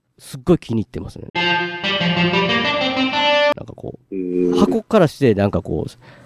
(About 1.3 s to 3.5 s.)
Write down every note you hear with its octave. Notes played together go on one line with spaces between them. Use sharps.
F3
G3
F3
F3
G3
A#3
D4
C4
C4
D4